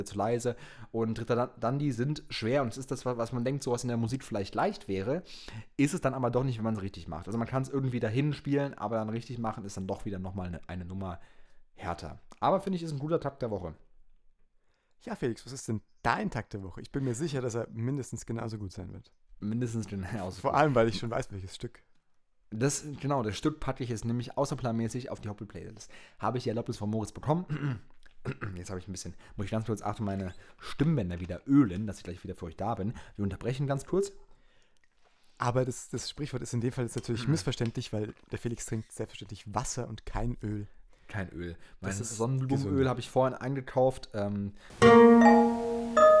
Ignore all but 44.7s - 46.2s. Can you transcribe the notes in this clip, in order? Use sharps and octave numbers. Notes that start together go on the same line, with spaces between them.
A#3 G4
E5 G#5
D#5 D#6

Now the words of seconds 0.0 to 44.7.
zu leise. Und Dritter Dandy sind schwer und es ist das, was man denkt, so was in der Musik vielleicht leicht wäre, ist es dann aber doch nicht, wenn man es richtig macht. Also man kann es irgendwie dahin spielen, aber dann richtig machen ist dann doch wieder nochmal eine, eine Nummer härter. Aber finde ich, ist ein guter Takt der Woche. Ja, Felix, was ist denn dein Takt der Woche? Ich bin mir sicher, dass er mindestens genauso gut sein wird. Mindestens genauso Vor allem, weil ich schon weiß, welches Stück. Das, genau, das Stück packe ich jetzt nämlich außerplanmäßig auf die Hoppel-Playlist. Habe ich die Erlaubnis von Moritz bekommen. Jetzt habe ich ein bisschen, muss ich ganz kurz achten, meine Stimmbänder wieder ölen, dass ich gleich wieder für euch da bin. Wir unterbrechen ganz kurz. Aber das, das Sprichwort ist in dem Fall jetzt natürlich missverständlich, weil der Felix trinkt selbstverständlich Wasser und kein Öl. Kein Öl. Mein Sonnenblumenöl habe ich vorhin eingekauft. Ähm,